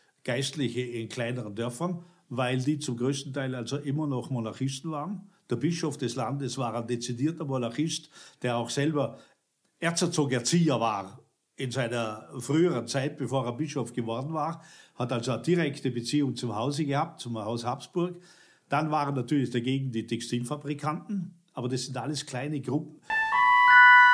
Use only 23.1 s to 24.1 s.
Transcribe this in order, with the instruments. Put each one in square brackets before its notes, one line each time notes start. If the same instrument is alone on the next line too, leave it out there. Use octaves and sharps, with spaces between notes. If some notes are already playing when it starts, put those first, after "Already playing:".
Already playing: [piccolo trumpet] A5
[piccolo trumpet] B5 [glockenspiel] C#6
[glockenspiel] F#6 A6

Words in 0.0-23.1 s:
Geistliche in kleineren Dörfern weil die zum größten Teil also immer noch Monarchisten waren. Der Bischof des Landes war ein dezidierter Monarchist, der auch selber Erzherzog Erzieher war in seiner früheren Zeit, bevor er Bischof geworden war, hat also eine direkte Beziehung zum Hause gehabt, zum Haus Habsburg. Dann waren natürlich dagegen die Textilfabrikanten, aber das sind alles kleine Gruppen.